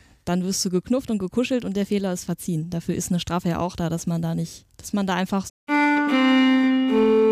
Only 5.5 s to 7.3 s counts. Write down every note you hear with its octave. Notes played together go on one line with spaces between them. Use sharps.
D4
C4
A3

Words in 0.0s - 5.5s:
Dann wirst du geknufft und gekuschelt und der Fehler ist verziehen. Dafür ist eine Strafe ja auch da, dass man da nicht, dass man da einfach